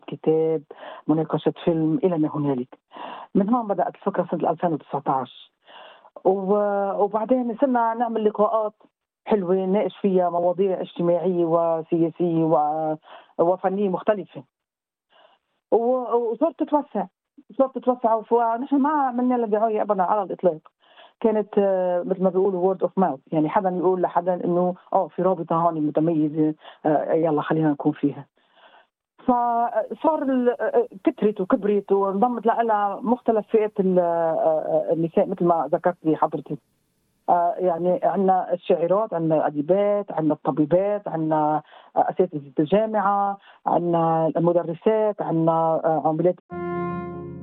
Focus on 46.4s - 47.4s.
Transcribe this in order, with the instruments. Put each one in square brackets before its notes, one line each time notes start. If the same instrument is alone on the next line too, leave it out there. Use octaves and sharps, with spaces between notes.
[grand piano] F2 [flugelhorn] F4
[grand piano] C#3 F3
F2
C#3 F3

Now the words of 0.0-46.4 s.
كتاب مناقشة فيلم إلى ما هنالك. من هون بدأت الفكرة سنة 2019 وبعدين صرنا نعمل لقاءات. حلوة نناقش فيها مواضيع اجتماعية وسياسية وفنية مختلفة. وصارت تتوسع صارت تتوسع. ونحن ما عملنا لها دعاية ابدا على الإطلاق. كانت آه، مثل ما بيقولوا word of mouth يعني حدا يقول لحدا إنه آه في رابطة هون متميزة آه، يلا خلينا نكون فيها. فصار آه، كترت وكبرت وانضمت لها مختلف فئات النساء مثل ما ذكرتي حضرتك آه، يعني عندنا الشاعرات عندنا اديبات عندنا الطبيبات عندنا أساتذة الجامعة عندنا المدرسات عندنا آه، عمليات